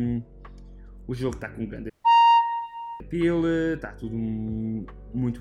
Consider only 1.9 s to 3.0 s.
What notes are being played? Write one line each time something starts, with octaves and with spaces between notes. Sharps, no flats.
A#5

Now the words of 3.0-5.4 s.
appeal, está tudo muito